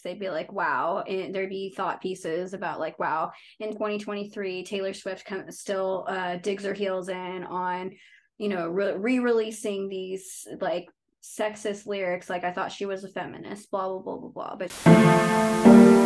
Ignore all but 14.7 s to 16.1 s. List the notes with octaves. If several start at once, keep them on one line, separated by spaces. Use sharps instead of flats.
F3 A3
G3 A#3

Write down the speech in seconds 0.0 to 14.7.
They'd be like, wow. And there'd be thought pieces about, like, wow, in 2023, Taylor Swift come, still uh, digs her heels in on, you know, re releasing these, like, sexist lyrics like i thought she was a feminist blah blah blah blah blah but